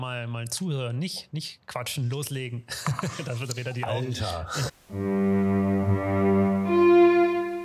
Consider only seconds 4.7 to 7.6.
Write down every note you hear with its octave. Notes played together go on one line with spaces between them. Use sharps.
G2
G2
F4